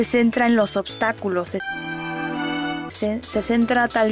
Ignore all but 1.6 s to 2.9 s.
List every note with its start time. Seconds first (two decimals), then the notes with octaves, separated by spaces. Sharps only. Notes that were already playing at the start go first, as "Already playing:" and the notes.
Already playing: G5
1.69 E3 B3 D4
2.36 F#5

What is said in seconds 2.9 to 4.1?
se centra tal,